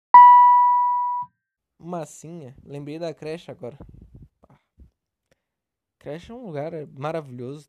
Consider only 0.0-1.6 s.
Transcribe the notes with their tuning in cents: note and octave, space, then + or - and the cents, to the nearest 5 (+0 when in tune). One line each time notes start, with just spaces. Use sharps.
B5 -15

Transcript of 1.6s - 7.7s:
Massinha. Lembrei da creche agora. Creche é um lugar maravilhoso.